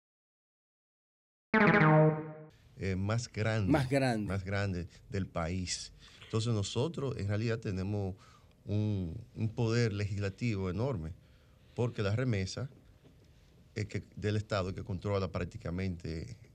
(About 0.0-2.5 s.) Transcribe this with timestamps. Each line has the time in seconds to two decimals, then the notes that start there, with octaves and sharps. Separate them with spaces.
1.54 A3
1.60 G#3
1.67 E3
1.74 G#3
1.80 D#3